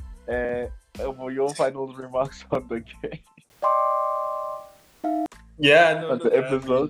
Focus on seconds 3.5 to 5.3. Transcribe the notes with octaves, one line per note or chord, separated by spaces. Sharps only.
D5 D#5 G5 C6 D6
D#4 E5 F5